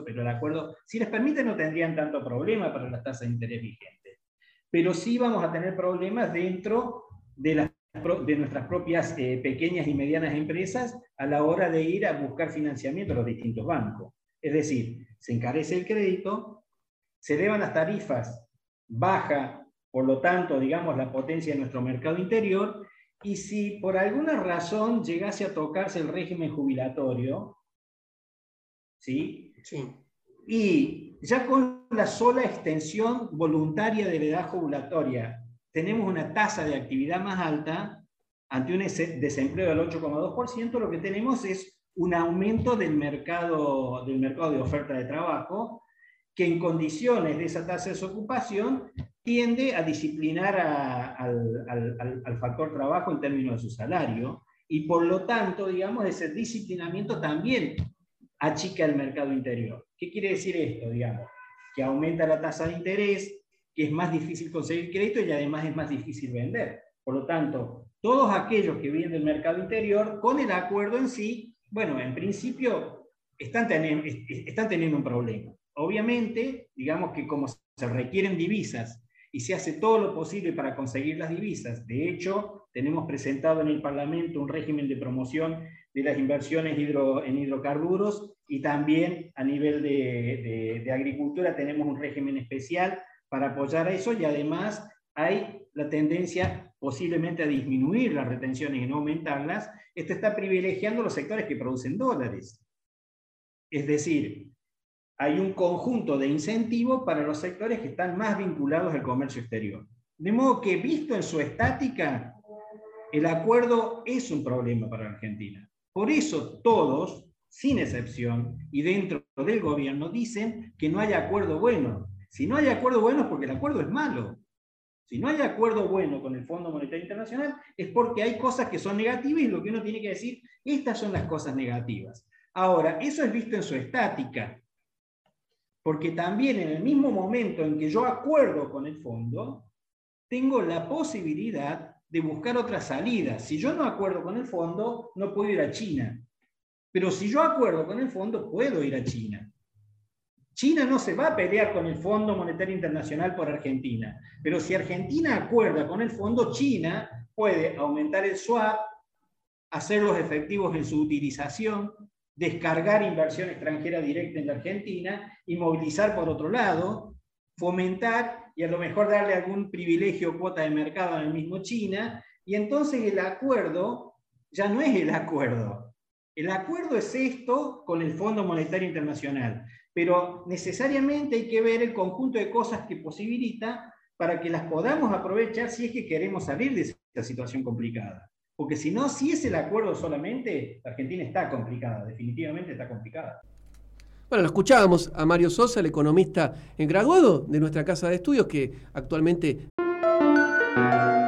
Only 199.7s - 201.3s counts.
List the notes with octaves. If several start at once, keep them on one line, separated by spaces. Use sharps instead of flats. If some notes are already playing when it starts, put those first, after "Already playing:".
F4
E5
D4
F#6
A#4
B2
F5